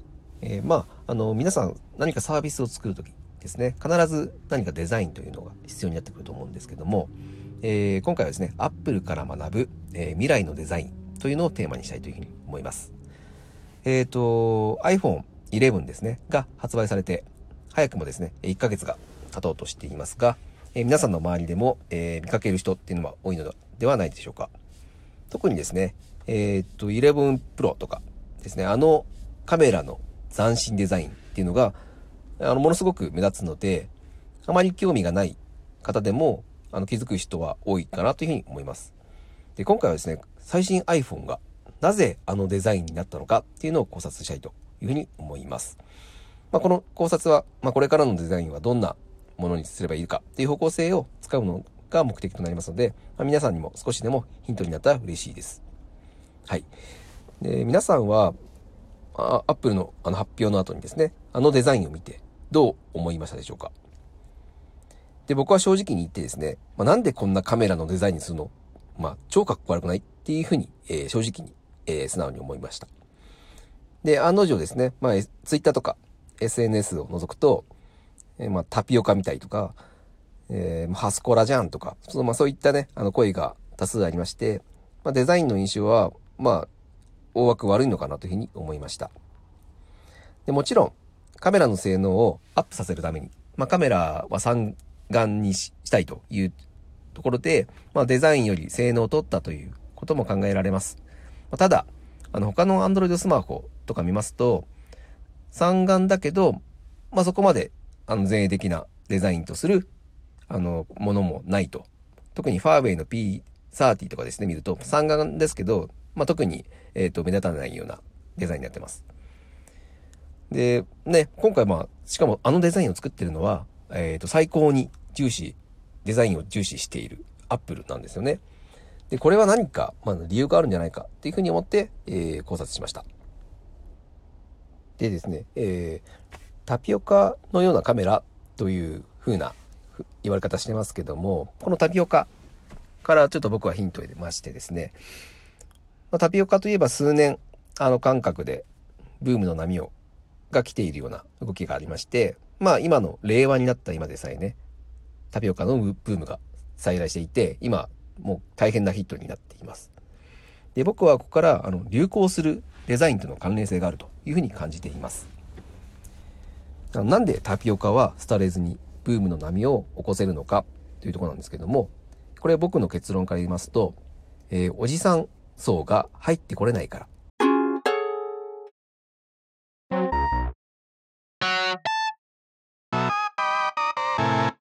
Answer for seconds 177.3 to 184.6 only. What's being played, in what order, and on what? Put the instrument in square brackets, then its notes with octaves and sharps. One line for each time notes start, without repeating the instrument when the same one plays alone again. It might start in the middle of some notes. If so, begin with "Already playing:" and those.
[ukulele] C#4 F4 F#4 G#4
G#4 A4 C#5 F#5
[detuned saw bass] F#3 [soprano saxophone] C4
[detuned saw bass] C#2 [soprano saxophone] A#5
[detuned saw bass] B1
[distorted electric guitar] F#3
A5
[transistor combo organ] B2 F#3 A4 E5
G#5 D#6
D#5 G5 B5 D6
D5 A#5 D#6
C5 D5 A#5
A2 C3 E4 A4 A#4 G#5